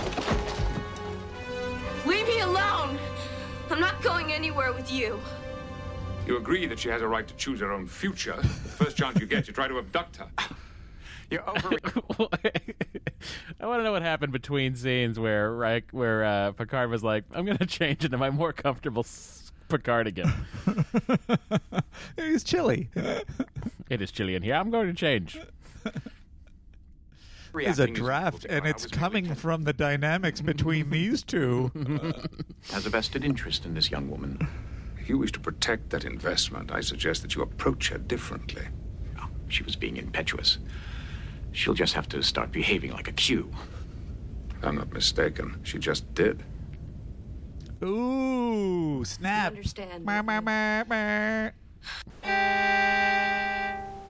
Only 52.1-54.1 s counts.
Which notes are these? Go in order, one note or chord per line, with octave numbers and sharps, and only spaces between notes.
G#3 G4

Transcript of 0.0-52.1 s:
Leave me alone! I'm not going anywhere with you. You agree that she has a right to choose her own future. The first chance you get, you try to abduct her. You're over. I want to know what happened between scenes where right where uh, Picard was like, "I'm going to change into my more comfortable s- Picard again." He's chilly. it is chilly in here. I'm going to change. There's a draft, and it's coming from the dynamics between these two. Has a vested interest in this young woman. If you wish to protect that investment, I suggest that you approach her differently. Oh, she was being impetuous. She'll just have to start behaving like a Q. If I'm not mistaken. She just did. Ooh, snap. Understand. Bah, bah, bah, bah.